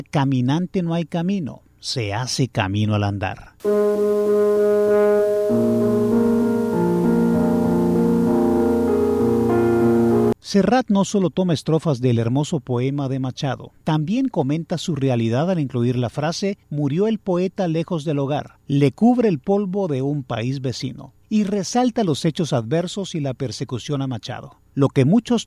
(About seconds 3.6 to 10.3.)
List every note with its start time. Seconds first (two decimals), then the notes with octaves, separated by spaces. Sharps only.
3.64 G#3
3.95 G#3
4.26 G#3
4.56 G#3
4.87 G#3
5.19 G#3
5.49 A#2
5.80 G#3
6.11 A#3
6.41 A#3
6.73 F3
7.04 A#3
7.34 F2
7.64 F3
7.95 A#3
8.26 F2
8.56 A#3
8.88 G#4
9.19 A#2
9.49 F4
9.80 A#2
10.11 G#4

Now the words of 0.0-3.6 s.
Caminante no hay camino, se hace camino al andar.